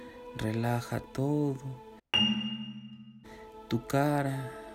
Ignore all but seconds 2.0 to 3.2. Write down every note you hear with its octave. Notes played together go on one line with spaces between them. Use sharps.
C3 G#3 A3 F7